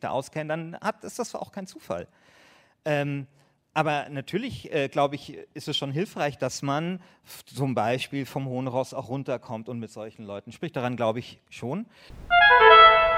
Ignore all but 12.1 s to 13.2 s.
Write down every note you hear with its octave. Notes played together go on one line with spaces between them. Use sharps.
F5
G#5
B4
A4
E5